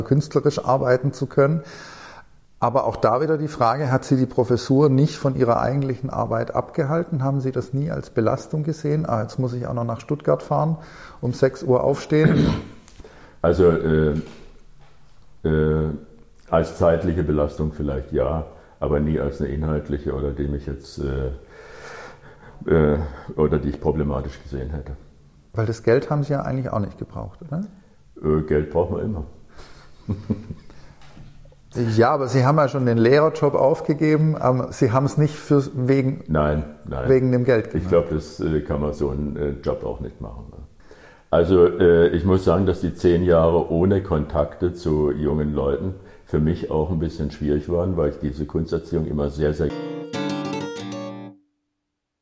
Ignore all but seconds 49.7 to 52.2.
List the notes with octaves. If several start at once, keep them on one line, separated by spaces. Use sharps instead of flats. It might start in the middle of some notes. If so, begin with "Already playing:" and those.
Already playing: C#3 E3 A#3 D4 A#4
D3 G3 C#4 E4 A4
G4
G4
A4
A#4
A#2 G3 D4
C#5